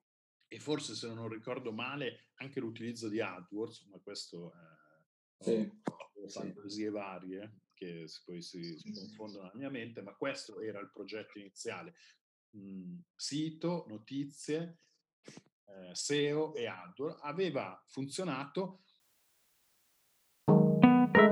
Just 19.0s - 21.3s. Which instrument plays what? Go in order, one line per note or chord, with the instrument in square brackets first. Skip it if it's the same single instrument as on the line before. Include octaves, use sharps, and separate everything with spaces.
[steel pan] D#3 F#3 G#3
[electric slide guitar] B3
[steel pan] G#3 A3 B4 [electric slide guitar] A#4 E5